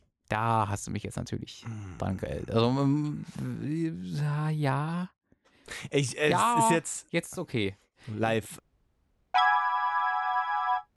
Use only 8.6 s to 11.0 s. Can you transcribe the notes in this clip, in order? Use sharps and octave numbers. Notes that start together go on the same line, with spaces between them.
F#5 G#5 B5 D6 E6 G#6